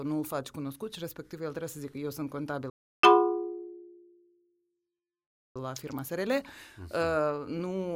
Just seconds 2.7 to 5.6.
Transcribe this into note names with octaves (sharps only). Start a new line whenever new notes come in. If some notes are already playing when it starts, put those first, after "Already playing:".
F4 G#4 F#5 B5 C6